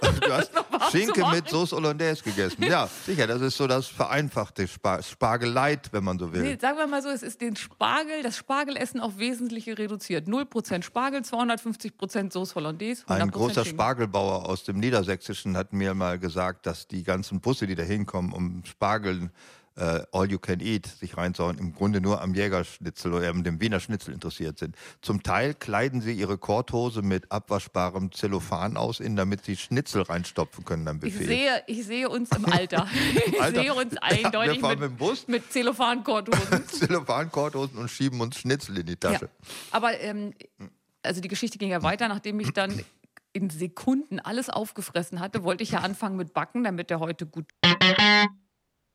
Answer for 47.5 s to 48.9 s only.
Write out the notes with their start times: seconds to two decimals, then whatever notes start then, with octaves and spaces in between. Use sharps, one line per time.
47.64 F3
47.82 F#3
47.99 G#3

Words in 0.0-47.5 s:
Du hast Schinken mit Sauce Hollandaise gegessen. Ja, sicher, das ist so das vereinfachte Spar Spargeleit, wenn man so will. Nee, sagen wir mal so, es ist den Spargel, das Spargelessen auf Wesentliche reduziert. 0% Spargel, 250% Sauce Hollandaise, 100% Ein großer Schinken. Spargelbauer aus dem Niedersächsischen hat mir mal gesagt, dass die ganzen Busse, die da hinkommen, um Spargel äh, All You Can Eat sich reinzuhauen, im Grunde nur am Jägerschnitzel oder am dem Wiener Schnitzel interessiert sind. Zum Teil kleiden sie ihre Korthose mit abwaschbarem Zellophan aus, in, damit sie Schnitzel reinstopfen können am Ich Buffet. sehe, ich sehe uns im Alter. Ich Alter. sehe uns Ja, eindeutig wir fahren mit, mit dem Bus. mit Zellophan-Korthosen. Zellophan-Korthosen und schieben uns Schnitzel in die Ja. Tasche. Aber ähm, also die Geschichte ging ja weiter, nachdem ich dann in Sekunden alles aufgefressen hatte, wollte ich ja anfangen mit Backen, damit der heute gut